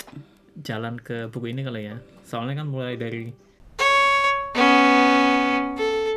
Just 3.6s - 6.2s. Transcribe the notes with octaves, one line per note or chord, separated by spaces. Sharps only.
C#5
B3 C#4
A4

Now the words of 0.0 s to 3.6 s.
jalan ke buku ini kali ya. Soalnya kan mulai dari